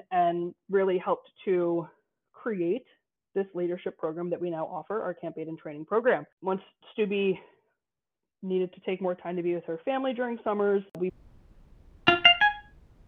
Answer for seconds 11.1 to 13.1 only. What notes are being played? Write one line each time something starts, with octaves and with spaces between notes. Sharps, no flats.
F4
F5
G#5